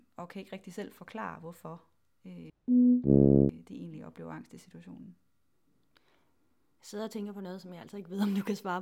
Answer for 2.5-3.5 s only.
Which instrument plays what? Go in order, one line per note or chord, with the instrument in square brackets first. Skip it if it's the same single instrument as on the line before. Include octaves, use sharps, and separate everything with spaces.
[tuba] B3
C#2